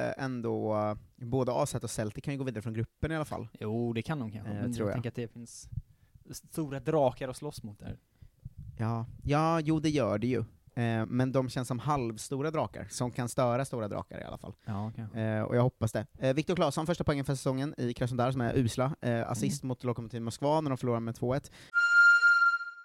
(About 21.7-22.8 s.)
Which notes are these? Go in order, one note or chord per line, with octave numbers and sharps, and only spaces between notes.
F6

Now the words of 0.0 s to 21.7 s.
ändå, eh, både AZ och Celtic kan ju gå vidare från gruppen i alla fall? Jo, det kan de kanske, Eh, men tror jag jag. tänker att det finns stora drakar att slåss mot där. Ja, ja, jo det gör det ju. Eh, men de känns som halvstora drakar, som kan störa stora drakar i alla fall. Ja, kanske. Eh, och jag hoppas det. Eh, Viktor Claesson, första poängen för säsongen i Krasnodar, som är usla. Eh, assist mot Lokomotiv Moskva när de förlorade med 2-1.